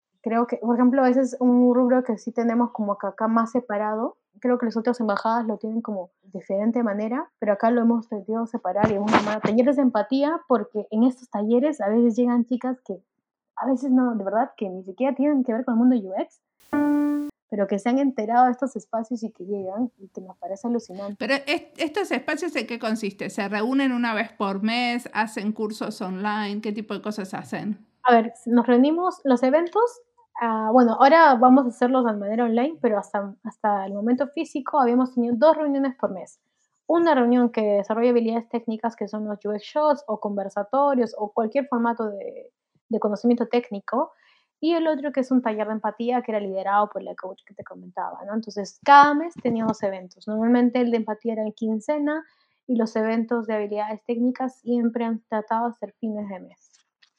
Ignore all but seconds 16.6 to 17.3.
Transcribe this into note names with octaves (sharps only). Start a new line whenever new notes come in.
D4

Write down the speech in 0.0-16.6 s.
Creo que, por ejemplo, ese es un rubro que sí tenemos como que acá más separado. Creo que las otras embajadas lo tienen como diferente manera, pero acá lo hemos tenido separar y hemos llamado talleres de empatía porque en estos talleres a veces llegan chicas que a veces no, de verdad, que ni siquiera tienen que ver con el mundo UX,